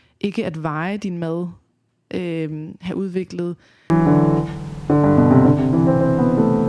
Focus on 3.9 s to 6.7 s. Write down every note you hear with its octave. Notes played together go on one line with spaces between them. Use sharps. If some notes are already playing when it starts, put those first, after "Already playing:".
Already playing: E3 F#3
D3
D3
G2
B2
C3
D3
C3
E3
C4
C4
B3
A3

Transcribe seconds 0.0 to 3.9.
ikke at veje din mad, øh, have udviklet